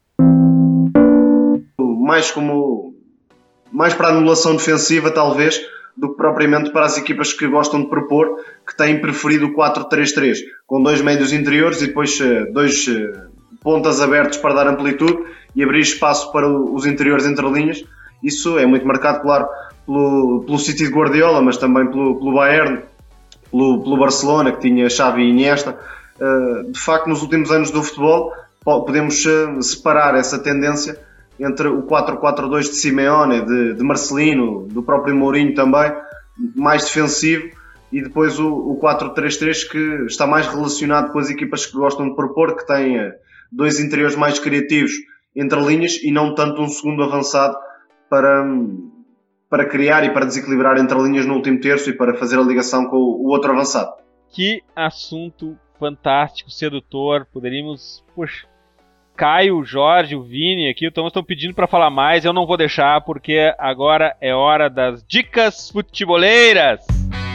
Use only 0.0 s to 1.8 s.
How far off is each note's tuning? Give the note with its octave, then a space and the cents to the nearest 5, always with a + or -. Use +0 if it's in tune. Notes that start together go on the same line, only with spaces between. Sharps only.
E3 -5 C4 +0
A#3 +0 D4 -10 B4 +0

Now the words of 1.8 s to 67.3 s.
mais como mais para anulação defensiva talvez do que propriamente para as equipas que gostam de propor, que têm preferido o 4-3-3, com dois médios interiores e depois eh, dois eh, pontas abertos para dar amplitude e abrir espaço para os interiores entre linhas. Isso é muito marcado, claro, pelo, pelo City de Guardiola, mas também pelo, pelo Bayern, pelo, pelo Barcelona, que tinha Xavi e Iniesta. Eh, de facto, nos últimos anos do futebol, podemos separar essa tendência entre o 4-4-2 de Simeone, de, de, Marcelino, do próprio Mourinho também, mais defensivo, e depois o, o 4-3-3 que está mais relacionado com as equipas que gostam de propor, que têm eh, dois interiores mais criativos entre linhas e não tanto um segundo avançado para, para criar e para desequilibrar entre linhas no último terço e para fazer a ligação com o, o outro avançado. Que assunto fantástico, sedutor. Poderíamos, puxa, Caio, o Jorge, o Vini aqui, então estão pedindo para falar mais. Eu não vou deixar porque agora é hora das dicas futeboleiras.